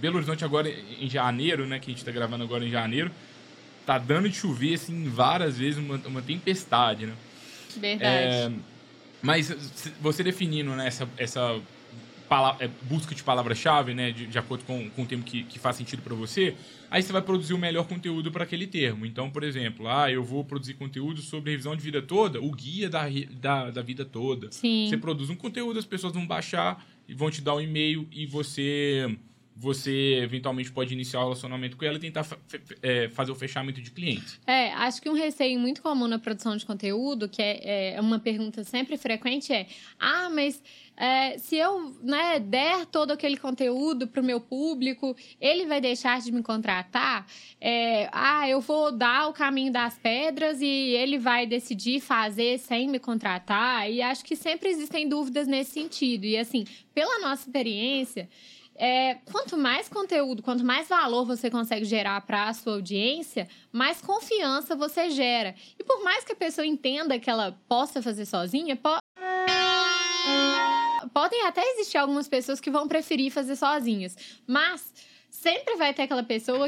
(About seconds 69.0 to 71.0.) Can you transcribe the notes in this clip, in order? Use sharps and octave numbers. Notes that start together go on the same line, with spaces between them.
F#4
F4
C#4
A#5